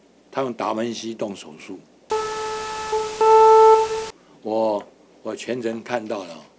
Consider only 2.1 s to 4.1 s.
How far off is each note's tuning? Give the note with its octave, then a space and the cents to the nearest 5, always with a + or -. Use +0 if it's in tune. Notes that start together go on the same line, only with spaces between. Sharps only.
A4 -20
A4 +5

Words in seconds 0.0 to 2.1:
他们达文西动手术，